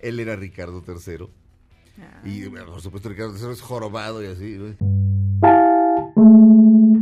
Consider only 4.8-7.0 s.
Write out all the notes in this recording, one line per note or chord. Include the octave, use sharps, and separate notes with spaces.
G2
E4 G4 F5 G#5 A5
G#3 A3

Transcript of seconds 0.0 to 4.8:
él era Ricardo III. Ah. Y bueno, por supuesto Ricardo III es jorobado y así.